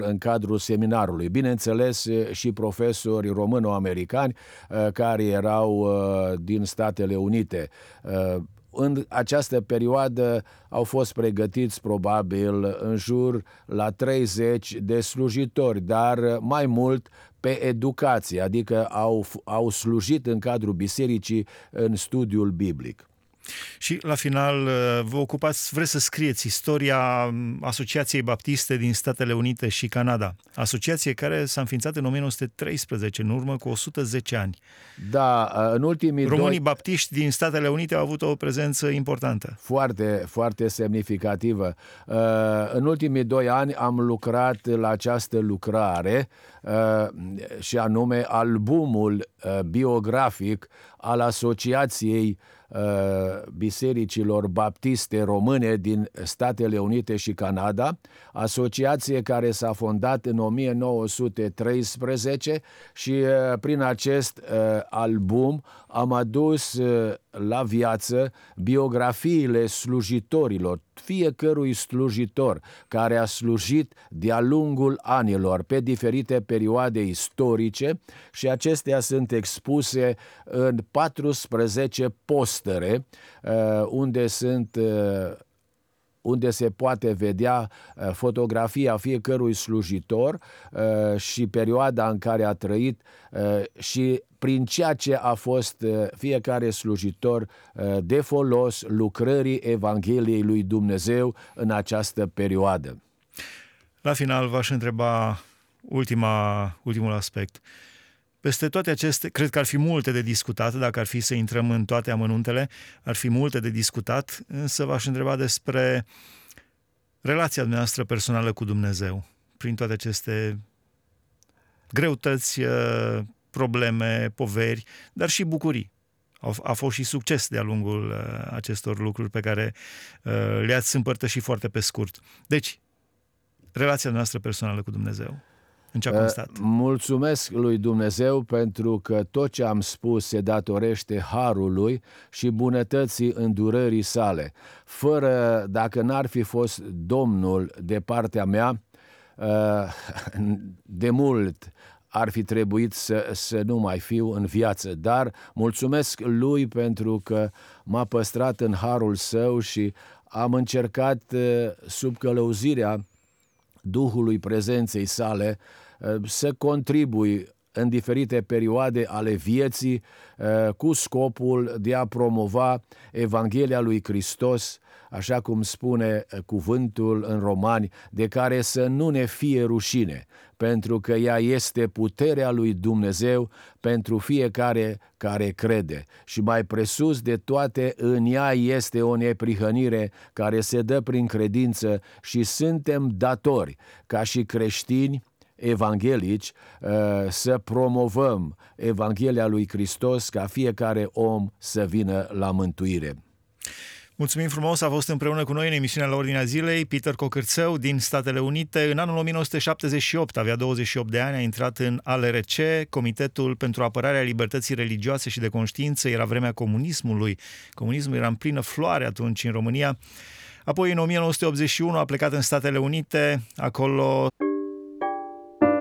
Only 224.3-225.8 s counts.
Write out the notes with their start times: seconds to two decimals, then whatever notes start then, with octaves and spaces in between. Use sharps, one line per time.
224.40 D4 G4 D5
225.01 F4 G#4 D5 G5
225.61 D4 D#4 B4 F5 B5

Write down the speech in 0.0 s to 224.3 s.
în cadrul seminarului. Bineînțeles, și profesori româno-americani care erau din Statele Unite. În această perioadă au fost pregătiți probabil în jur la 30 de slujitori, dar mai mult pe educație, adică au, au slujit în cadrul bisericii în studiul biblic. Și la final uh, vă ocupați, vreți să scrieți istoria um, Asociației Baptiste din Statele Unite și Canada. Asociație care s-a înființat în 1913, în urmă cu 110 ani. Da, uh, în ultimii Românii doi... baptiști din Statele Unite au avut o prezență importantă. Foarte, foarte semnificativă. Uh, în ultimii doi ani am lucrat la această lucrare și anume albumul biografic al Asociației Uh, bisericilor baptiste române din Statele Unite și Canada, asociație care s-a fondat în 1913 și uh, prin acest uh, album am adus la viață biografiile slujitorilor, fiecărui slujitor care a slujit de-a lungul anilor pe diferite perioade istorice și acestea sunt expuse în 14 postere uh, unde sunt uh, unde se poate vedea uh, fotografia fiecărui slujitor și perioada în care a trăit și prin ceea ce a fost uh, fiecare slujitor uh, de folos lucrării Evangheliei lui Dumnezeu în această perioadă. La final v-aș întreba ultima, ultimul aspect. Peste toate aceste, cred că ar fi multe de discutat, dacă ar fi să intrăm în toate amănuntele, ar fi multe de discutat, însă v-aș întreba despre relația noastră personală cu Dumnezeu, prin toate aceste greutăți, uh, probleme, poveri, dar și bucurii. A, a fost și succes de-a lungul uh, acestor lucruri pe care uh, le-ați împărtășit foarte pe scurt. Deci, relația noastră personală cu Dumnezeu. În ce a uh, constat? Mulțumesc lui Dumnezeu pentru că tot ce am spus se datorește harului și bunătății îndurării sale. Fără, dacă n-ar fi fost Domnul de partea mea, uh, de mult ar fi trebuit să, să nu mai fiu în viață, dar mulțumesc lui pentru că m-a păstrat în harul său și am încercat uh, sub călăuzirea Duhului prezenței sale uh, să contribui în diferite perioade ale vieții uh, cu scopul de a promova Evanghelia lui Hristos, așa cum spune uh, cuvântul în Romani, de care să nu ne fie rușine, pentru că ea este puterea lui Dumnezeu pentru fiecare care crede. Și mai presus de toate, în ea este o neprihănire care se dă prin credință și suntem datori, ca și creștini, evanghelici uh, să promovăm Evanghelia lui Hristos ca fiecare om să vină la mântuire. Mulțumim frumos, a fost împreună cu noi în emisiunea la Ordinea Zilei Peter Cocârțău din Statele Unite. În anul 1978, avea 28 de ani, a intrat în ALRC, Comitetul pentru Apărarea Libertății Religioase și de Conștiință. Era vremea comunismului. Comunismul era în plină floare atunci în România. Apoi, în 1981, a plecat în Statele Unite. Acolo